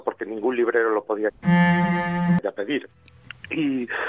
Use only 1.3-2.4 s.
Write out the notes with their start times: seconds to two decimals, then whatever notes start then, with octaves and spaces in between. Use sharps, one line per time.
1.45 F3
1.87 F3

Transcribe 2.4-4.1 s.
ya pedir, y,